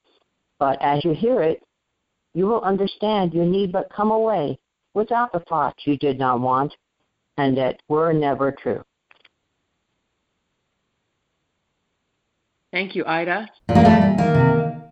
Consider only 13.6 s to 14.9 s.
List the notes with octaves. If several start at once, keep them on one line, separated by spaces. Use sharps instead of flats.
A#2
A#3
G3 A3
A#2
D#3 A#3
C3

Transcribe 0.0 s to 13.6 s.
But as you hear it, you will understand you need but come away without the thoughts you did not want and that were never true. Thank you, Ida.